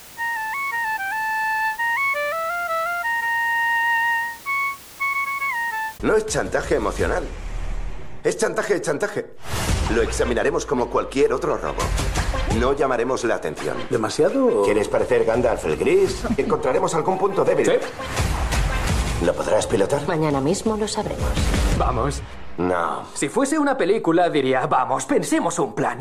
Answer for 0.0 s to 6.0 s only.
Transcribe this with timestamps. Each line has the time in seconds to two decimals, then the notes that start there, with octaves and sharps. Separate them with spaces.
0.19 A#5
0.36 A5
0.54 C#6
0.72 A#5
0.85 A5
0.99 G5
1.12 A5
1.79 A#5
1.97 C#6
2.15 D5
2.33 E5
2.50 F5
2.68 E5
2.86 F5
3.04 A#5
3.22 A#5
4.47 C#6
5.01 C#6
5.14 C#6
5.27 C#6
5.40 C#6
5.54 A#5
5.72 A5